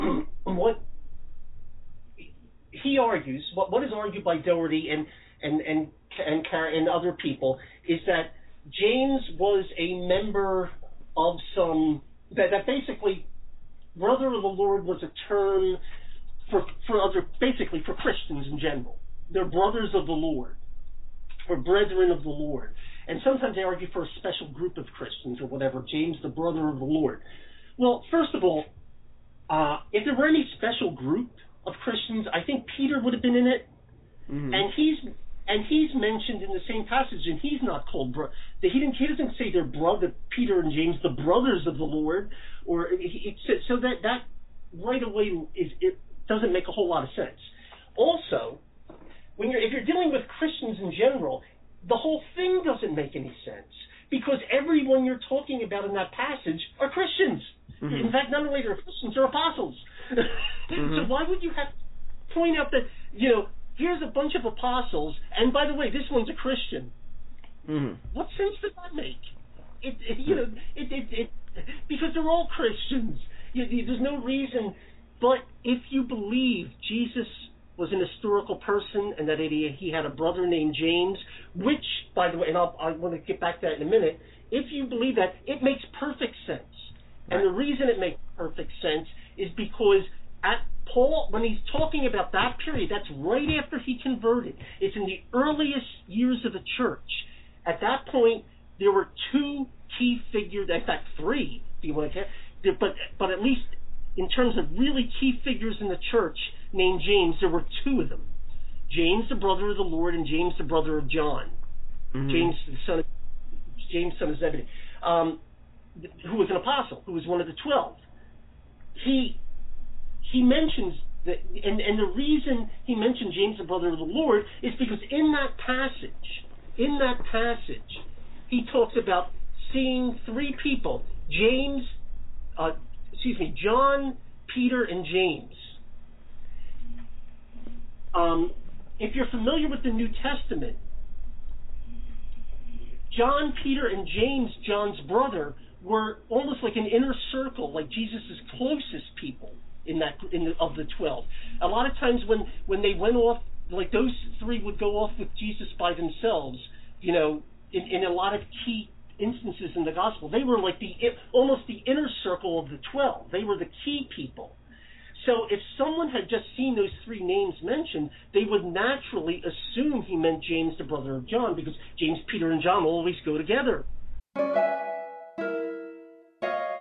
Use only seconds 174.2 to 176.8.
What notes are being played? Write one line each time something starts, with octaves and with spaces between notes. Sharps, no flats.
C#4 D5
B4 E5 G#5
E4 A#4
C#5 D#5 F5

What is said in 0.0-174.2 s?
what he argues, what, what is argued by Doherty and and and and, and other people is that James was a member of some that, that basically brother of the Lord was a term for for other basically for Christians in general. They're brothers of the Lord or brethren of the Lord. And sometimes they argue for a special group of Christians or whatever, James the brother of the Lord. Well, first of all, uh, if there were any special group of Christians, I think Peter would have been in it. Mm-hmm. And he's and he's mentioned in the same passage, and he's not called bro. He didn't. He doesn't say they're brother Peter and James, the brothers of the Lord, or it, it, so that that right away is it doesn't make a whole lot of sense. Also, when you're if you're dealing with Christians in general, the whole thing doesn't make any sense because everyone you're talking about in that passage are Christians. Mm-hmm. In fact, not only are Christians, they're apostles. mm-hmm. So why would you have to point out that you know here's a bunch of apostles, and by the way, this one's a Christian? Mm-hmm. What sense does that make? It, it you know it, it, it because they're all Christians. You, you, there's no reason. But if you believe Jesus was an historical person and that he, he had a brother named James, which, by the way, and I'll, I want to get back to that in a minute, if you believe that, it makes perfect sense. Right. And the reason it makes perfect sense is because at Paul, when he's talking about that period, that's right after he converted. It's in the earliest years of the church. At that point, there were two key figures, in fact, three, if you want to, but but at least in terms of really key figures in the church named James, there were two of them. James, the brother of the Lord, and James, the brother of John. Mm-hmm. James, the son of James, son of Zebedee. Um, who was an apostle, who was one of the twelve. He he mentions that, and, and the reason he mentioned James, the brother of the Lord, is because in that passage, in that passage, he talks about seeing three people: James, uh, excuse me, John, Peter, and James. Um, if you're familiar with the New Testament, John, Peter, and James, John's brother, were almost like an inner circle, like Jesus' closest people in that in the, of the twelve. A lot of times when when they went off, like those three would go off with Jesus by themselves. You know, in, in a lot of key instances in the gospel, they were like the almost the inner circle of the twelve. They were the key people. So if someone had just seen those three names mentioned, they would naturally assume he meant James, the brother of John, because James, Peter, and John always go together.